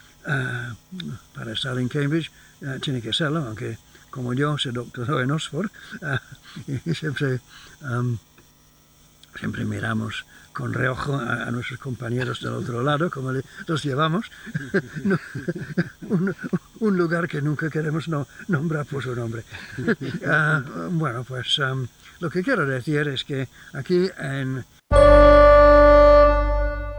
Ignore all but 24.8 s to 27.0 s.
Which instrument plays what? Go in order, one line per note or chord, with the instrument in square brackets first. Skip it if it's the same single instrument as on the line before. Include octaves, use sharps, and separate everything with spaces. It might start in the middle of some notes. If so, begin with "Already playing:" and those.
[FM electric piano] G1 C#5 [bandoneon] D4